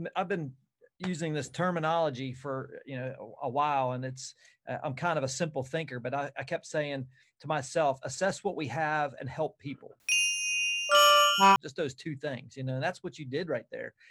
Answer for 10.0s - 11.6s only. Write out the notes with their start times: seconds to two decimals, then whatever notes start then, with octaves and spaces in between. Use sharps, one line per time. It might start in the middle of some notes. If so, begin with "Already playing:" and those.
10.09 D#7 F7
10.92 D5 F6 F#7
11.41 G3